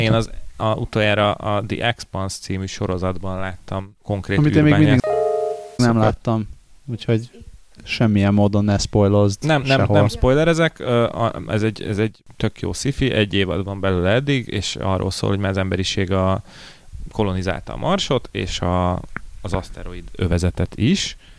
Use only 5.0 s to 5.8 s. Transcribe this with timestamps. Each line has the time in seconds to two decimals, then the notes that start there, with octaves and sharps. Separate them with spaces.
5.04 D#5
5.07 G#4
5.10 F5
5.13 A4